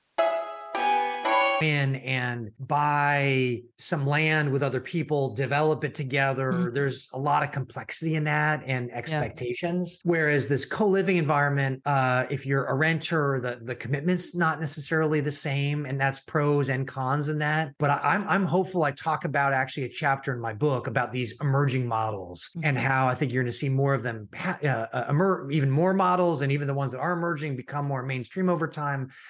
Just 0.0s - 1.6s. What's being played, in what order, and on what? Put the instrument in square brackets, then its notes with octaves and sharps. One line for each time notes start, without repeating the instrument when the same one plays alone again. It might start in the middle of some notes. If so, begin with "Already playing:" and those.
[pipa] G#4 E5
[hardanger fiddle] B3 G#5 [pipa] G4
[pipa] D4 E4 [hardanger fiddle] C#5 G5